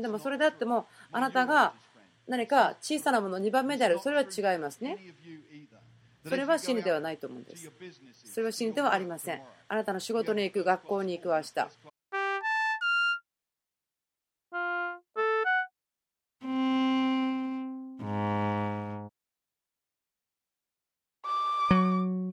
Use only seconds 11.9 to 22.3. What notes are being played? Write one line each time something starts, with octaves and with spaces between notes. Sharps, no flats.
G4
A5
F6
F4
A4
F#5
C4
G#2
D6
F#3